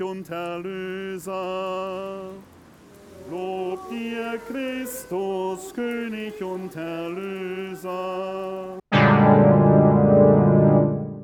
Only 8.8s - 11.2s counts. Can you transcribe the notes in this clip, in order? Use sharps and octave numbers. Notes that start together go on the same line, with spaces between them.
F#2 A#2 D3 G3 G#3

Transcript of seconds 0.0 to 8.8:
und Erlöser. Lob dir, Christus, König und Erlöser.